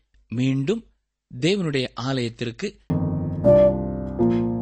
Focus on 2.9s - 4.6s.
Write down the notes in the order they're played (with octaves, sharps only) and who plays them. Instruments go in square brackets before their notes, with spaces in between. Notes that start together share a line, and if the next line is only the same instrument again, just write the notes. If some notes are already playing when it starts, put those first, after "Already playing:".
Already playing: [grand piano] G1 F2 D#3
[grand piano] C2 C3 G3 D4 F4 [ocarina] D5
[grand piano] A#2 F3 A#3